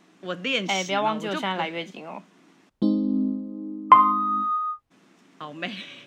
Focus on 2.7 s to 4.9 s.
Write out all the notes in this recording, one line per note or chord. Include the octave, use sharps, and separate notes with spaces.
G#3 C4 D#4
C6 D#6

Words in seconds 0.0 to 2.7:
我练习，哎、欸，不要忘记我现在来月经哦。